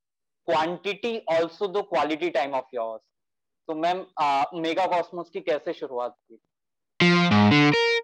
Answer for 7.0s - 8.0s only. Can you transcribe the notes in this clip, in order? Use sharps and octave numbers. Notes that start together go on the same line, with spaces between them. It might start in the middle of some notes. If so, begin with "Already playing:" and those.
F3
G#2
D3
A#4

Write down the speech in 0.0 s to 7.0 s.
quantity also the quality time of yours तो मैम मेगा कॉस्मोस की कैसे शुरुआत हुई?